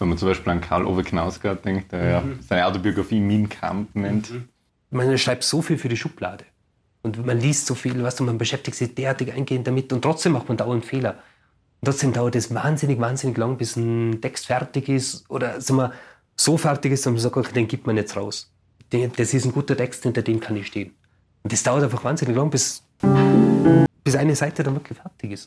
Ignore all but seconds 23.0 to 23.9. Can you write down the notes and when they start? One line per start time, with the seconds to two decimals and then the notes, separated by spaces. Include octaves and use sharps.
23.03 C#3 G3
23.33 F3 A3
23.64 C#3 E3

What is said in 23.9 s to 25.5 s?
bis eine Seite dann wirklich fertig ist.